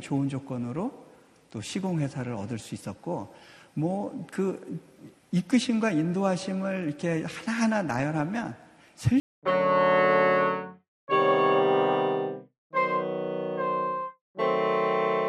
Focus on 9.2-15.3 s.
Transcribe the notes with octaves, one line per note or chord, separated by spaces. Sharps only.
F#2 D3 F#3 A3
C3 D#3 G3 B3 C#5
D#3 F#3 B3 C5
C5
D#3 F#3 A3 C4